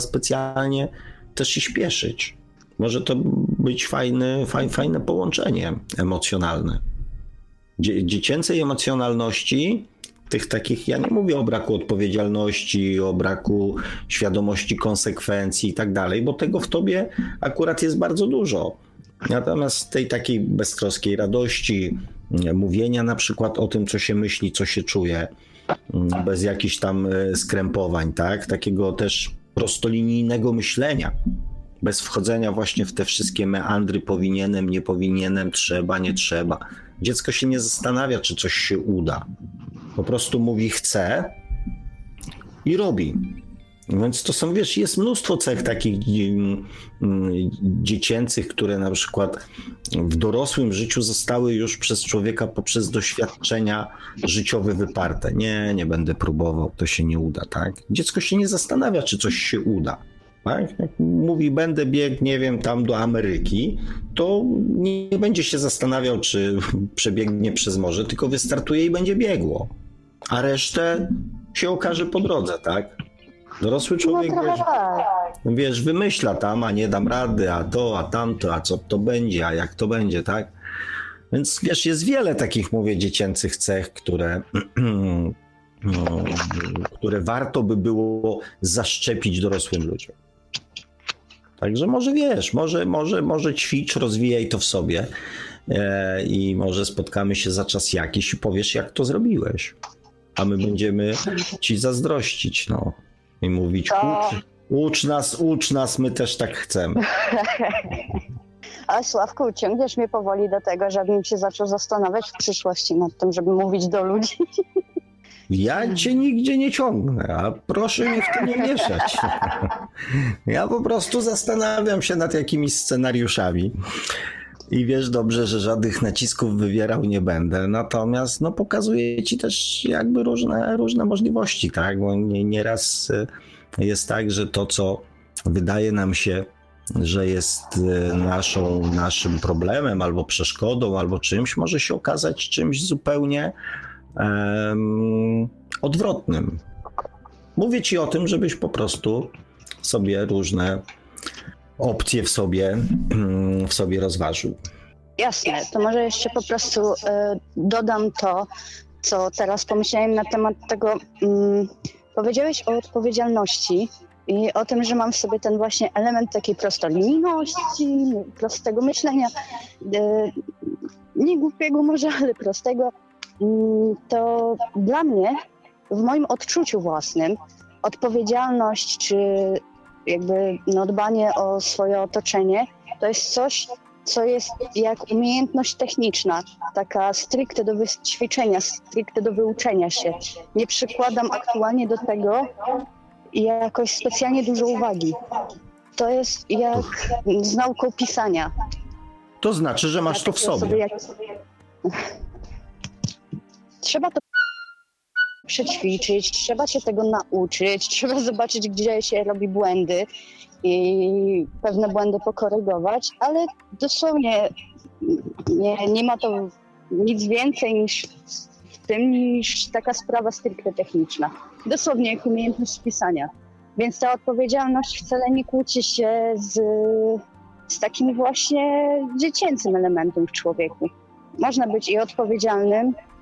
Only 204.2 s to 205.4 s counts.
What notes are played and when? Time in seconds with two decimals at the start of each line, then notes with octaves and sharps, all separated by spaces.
204.34 F#6
204.41 F6
205.16 F#6